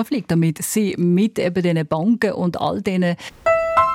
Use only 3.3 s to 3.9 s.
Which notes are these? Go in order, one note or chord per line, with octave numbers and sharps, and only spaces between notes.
E5
C6 E6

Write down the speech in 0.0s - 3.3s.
fliegt, damit sie mit eben diesen Banken und all diesen